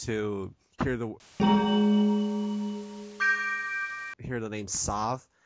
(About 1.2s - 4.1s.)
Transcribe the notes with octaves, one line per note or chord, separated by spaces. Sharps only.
G#3 G#4 A#5 F#7
D6 G6 A#6 D7